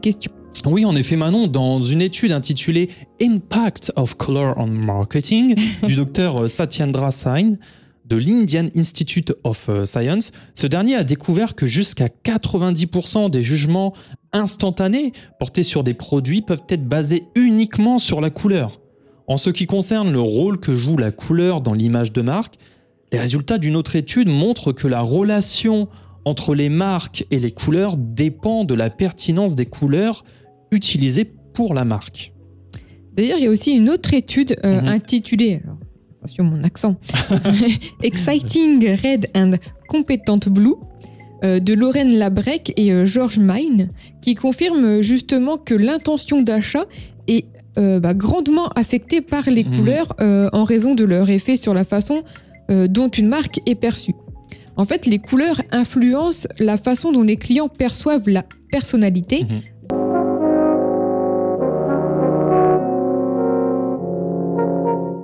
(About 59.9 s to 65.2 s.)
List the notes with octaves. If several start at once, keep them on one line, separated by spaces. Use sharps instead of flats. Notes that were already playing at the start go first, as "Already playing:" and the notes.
Already playing: G#2 F#3 C4
F4
G#2 F#3 C4 D#4
D#2 D#3 F#3 C4
C#4
C4
F#4
A#2 F#3 C4
A#4
F#2 C#3 F3
A#4
A#4